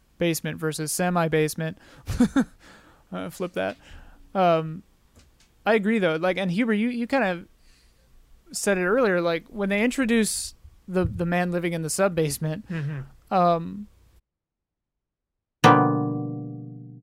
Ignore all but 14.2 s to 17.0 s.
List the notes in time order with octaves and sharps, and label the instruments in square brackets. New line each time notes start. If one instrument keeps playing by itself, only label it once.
[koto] B2 D3 F3 G3 A#3 B3